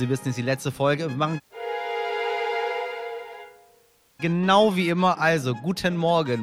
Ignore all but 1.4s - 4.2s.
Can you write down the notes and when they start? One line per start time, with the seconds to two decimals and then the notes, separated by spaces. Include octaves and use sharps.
1.54 G#4 A#4 B4 F5